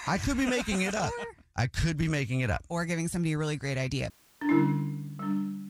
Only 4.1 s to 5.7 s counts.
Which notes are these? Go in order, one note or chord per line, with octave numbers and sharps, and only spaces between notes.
D4
D3 G3 C#4 E4
G3 D4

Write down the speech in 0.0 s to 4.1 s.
I could be making it up. I could be making it up. or giving somebody a really great idea.